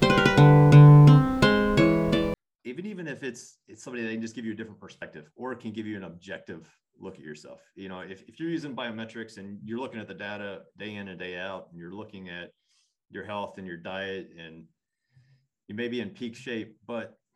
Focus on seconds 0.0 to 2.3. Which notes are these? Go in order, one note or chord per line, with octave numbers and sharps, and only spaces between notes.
G3 C5
B4
A#4
B4
D3
D3
C4
G#3 C5
E3 C#5
E3 D5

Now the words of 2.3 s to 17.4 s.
even even if it's it's somebody that can just give you a different perspective or can give you an objective look at yourself. You know, if, if you're using biometrics and you're looking at the data day in and day out, and you're looking at your health and your diet, and you may be in peak shape, but